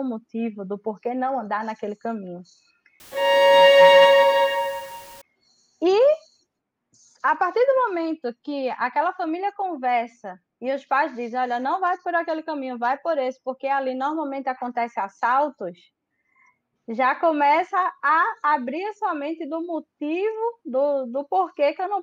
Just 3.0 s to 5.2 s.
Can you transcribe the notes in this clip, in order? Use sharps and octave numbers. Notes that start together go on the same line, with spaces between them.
C#5 A#5